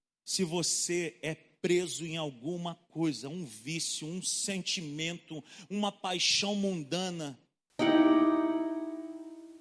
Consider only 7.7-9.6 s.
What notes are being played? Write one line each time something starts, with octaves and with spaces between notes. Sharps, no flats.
D#4 E4 G4 F#5